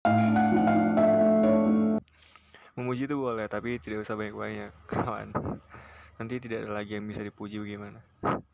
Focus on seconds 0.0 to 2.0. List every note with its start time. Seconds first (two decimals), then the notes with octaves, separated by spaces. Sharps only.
0.05 A2 F5
0.28 D4
0.36 F#5
0.52 F3 F#5
0.67 F5
0.75 D4
0.97 A3 E5
1.21 A3
1.43 D4 C#5
1.66 A3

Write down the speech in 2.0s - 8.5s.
Memuji itu boleh, tapi tidak usah banyak-banyak, kawan. Nanti tidak ada lagi yang bisa dipuji bagaimana.